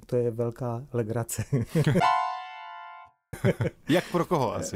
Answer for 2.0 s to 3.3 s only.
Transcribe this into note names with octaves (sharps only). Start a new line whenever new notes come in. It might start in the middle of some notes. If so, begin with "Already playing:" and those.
F5 F#5 A5 B5 C6